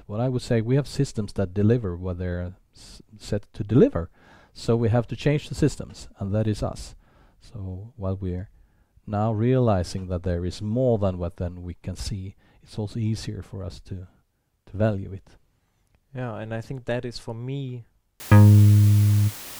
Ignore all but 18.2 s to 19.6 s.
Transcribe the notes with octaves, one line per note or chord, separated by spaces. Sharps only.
G#2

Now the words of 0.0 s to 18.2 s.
What I would say, we have systems that deliver what they're s- set to deliver. So we have to change the systems, and that is us. So while we're now realizing that there is more than what then we can see, it's also easier for us to to value it. Yeah, and I think that is for me